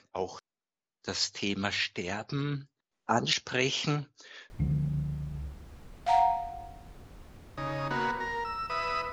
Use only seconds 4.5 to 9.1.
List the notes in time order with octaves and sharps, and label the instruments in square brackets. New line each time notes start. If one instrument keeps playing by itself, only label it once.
[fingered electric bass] C#2 D3 F3
[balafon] F5 F#5 A#5
[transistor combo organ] C#3 D#4
A#3 B3 F#4
A#4
E6
B4 E5 D#6